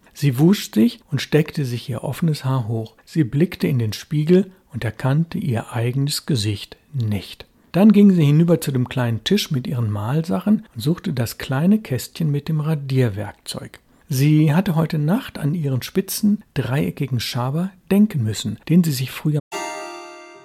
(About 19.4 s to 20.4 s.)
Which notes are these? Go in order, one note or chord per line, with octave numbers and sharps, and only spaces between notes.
D#4 F4 G4 F5 A5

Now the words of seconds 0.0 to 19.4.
Sie wusch sich und steckte sich ihr offenes Haar hoch. Sie blickte in den Spiegel und erkannte ihr eigenes Gesicht nicht. Dann ging sie hinüber zu dem kleinen Tisch mit ihren Malsachen und suchte das kleine Kästchen mit dem Radierwerkzeug. Sie hatte heute Nacht an ihren spitzen, dreieckigen Schaber denken müssen, den sie sich früher